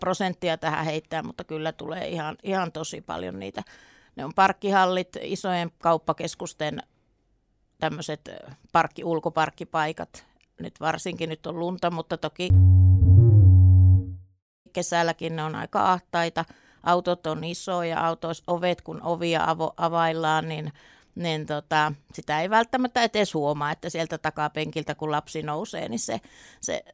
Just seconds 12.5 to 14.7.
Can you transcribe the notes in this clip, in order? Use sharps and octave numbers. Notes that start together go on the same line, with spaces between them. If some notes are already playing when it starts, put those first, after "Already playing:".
Already playing: F#2
F2
F#2
A#2
G#2
F#2